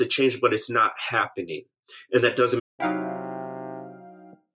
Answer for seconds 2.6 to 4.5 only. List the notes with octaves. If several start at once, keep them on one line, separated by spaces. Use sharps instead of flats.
C3 F#3 D#4 E4 F5 G5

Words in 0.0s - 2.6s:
a change, but it's not happening. And that doesn't